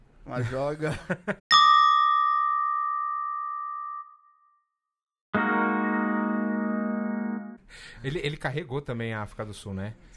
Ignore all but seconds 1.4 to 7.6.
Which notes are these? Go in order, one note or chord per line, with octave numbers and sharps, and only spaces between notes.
D6 D#6 A#6
G#3 A#3 D#4 F#4 A#4